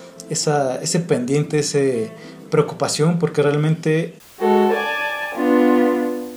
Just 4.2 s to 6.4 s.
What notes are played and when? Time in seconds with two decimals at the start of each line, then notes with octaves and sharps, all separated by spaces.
4.39 G#3 F#4 A4
4.71 D5 G#5 A5
5.34 B3 D4 F4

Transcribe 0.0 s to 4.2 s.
esa, ese pendiente, esa preocupación porque realmente